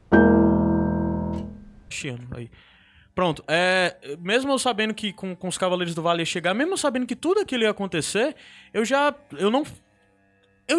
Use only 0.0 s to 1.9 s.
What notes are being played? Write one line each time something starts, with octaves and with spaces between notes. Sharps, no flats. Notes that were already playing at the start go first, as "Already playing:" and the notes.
E1 E3 A#3 G6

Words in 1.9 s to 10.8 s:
chiando aí. Pronto, é, mesmo eu sabendo que com, com os Cavaleiros do Vale ia chegar, mesmo eu sabendo que tudo aquilo ia acontecer, eu já. Eu não. Eu